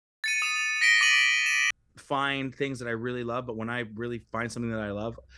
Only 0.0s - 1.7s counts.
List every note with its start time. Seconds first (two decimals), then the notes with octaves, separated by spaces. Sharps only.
0.24 A6 C#7 D#7
0.42 D#6 E7
0.81 A#6 B6 D7 G7
1.01 D6 A#6 D#7 F#7
1.46 E7